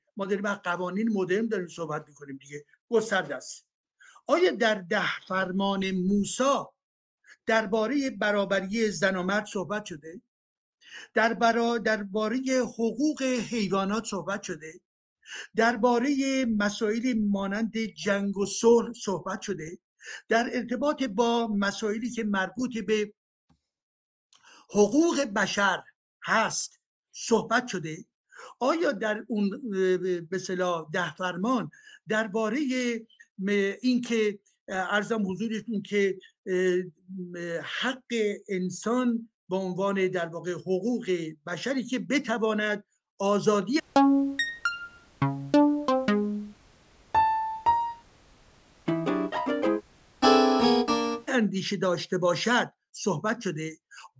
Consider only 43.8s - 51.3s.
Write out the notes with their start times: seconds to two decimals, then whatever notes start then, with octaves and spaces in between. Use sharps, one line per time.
43.96 C#4
44.39 A#6
44.65 F6
45.22 C#3
45.54 D4
45.88 C4
46.08 G#3
47.15 A5
47.66 A#5
48.88 E3 D#4 E4
49.06 F#3 D4 E4 G4 G#4
49.32 D#5 F5 G#5 A#5 B5
49.46 C4 D4 A#4 D5
49.62 G#3 E4 G#4 C5 G5
50.23 C4 D4 E4 G#4 A4 B4
50.60 A#3 B3 G#4
50.88 A#3 D4